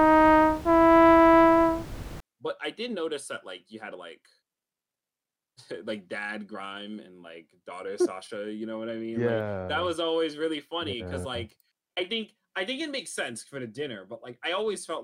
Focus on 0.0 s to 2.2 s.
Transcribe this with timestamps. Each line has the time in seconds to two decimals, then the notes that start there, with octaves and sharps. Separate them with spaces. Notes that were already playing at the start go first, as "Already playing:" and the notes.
Already playing: D#4
0.67 E4